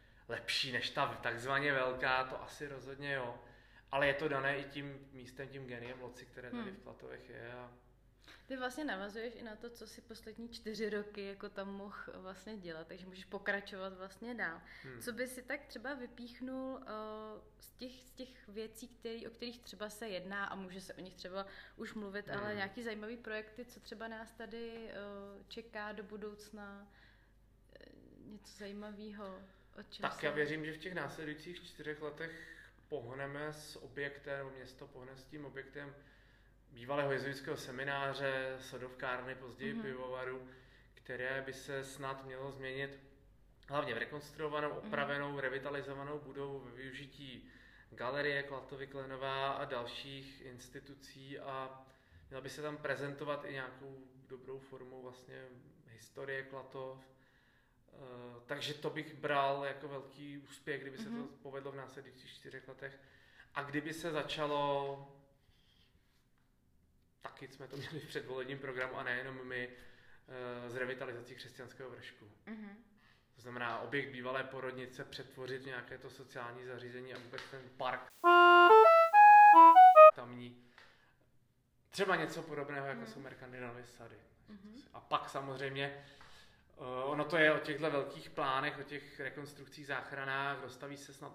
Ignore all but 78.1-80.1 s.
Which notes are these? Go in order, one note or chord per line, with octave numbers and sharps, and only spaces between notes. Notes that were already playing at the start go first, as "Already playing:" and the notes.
F4
A4
E5
G#5
E4
F#5
D#5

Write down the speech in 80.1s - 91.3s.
tamní. Třeba něco podobného, jako mm. jsou Mercandinovy sady. Mm-hmm. A pak samozřejmě uh, ono to je o těchto velkých plánech, o těch rekonstrukcích záchranách, dostaví se snad